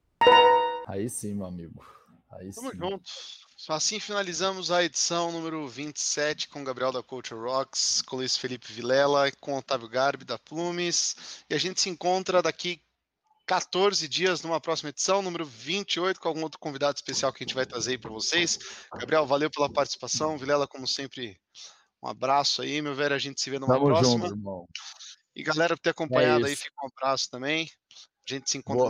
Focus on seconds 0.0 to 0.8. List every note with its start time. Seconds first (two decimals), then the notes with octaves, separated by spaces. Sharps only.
0.21 A#5
0.27 B4
0.32 A#5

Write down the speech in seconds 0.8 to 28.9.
Aí sim, meu amigo. Aí Tamo sim. junto. Assim finalizamos a edição número 27 com o Gabriel da Culture Rocks, com o Luiz Felipe Vilela, com o Otávio Garbi da Plumes. E a gente se encontra daqui 14 dias numa próxima edição, número 28, com algum outro convidado especial que a gente vai trazer aí para vocês. Gabriel, valeu pela participação. Vilela, como sempre, um abraço aí, meu velho. A gente se vê numa Tamo próxima. Junto, e galera, por ter acompanhado é aí, fica um abraço também. A gente se encontra Boa.